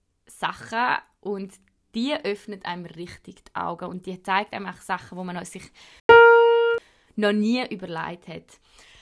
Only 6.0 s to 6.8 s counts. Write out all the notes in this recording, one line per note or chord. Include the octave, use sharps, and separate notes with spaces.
A#4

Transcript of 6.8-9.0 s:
noch nie überlegt hat.